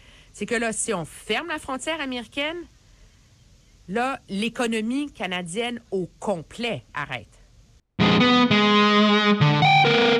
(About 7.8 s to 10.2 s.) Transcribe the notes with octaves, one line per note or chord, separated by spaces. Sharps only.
F2 G#3
B3
G#3
D3
F#5 G5
B3 A#4